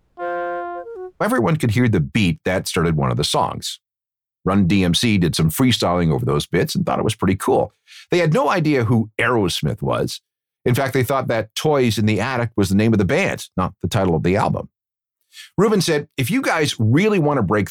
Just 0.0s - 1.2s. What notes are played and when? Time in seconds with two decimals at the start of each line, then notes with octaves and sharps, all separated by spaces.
0.19 F4 C5
0.75 C5
0.85 A#4
0.96 F#4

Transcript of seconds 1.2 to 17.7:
everyone could hear the beat that started one of the songs. Run DMC did some freestyling over those bits and thought it was pretty cool. They had no idea who Aerosmith was, in fact, they thought that Toys in the Attic was the name of the band, not the title of the album. Rubin said, If you guys really want to break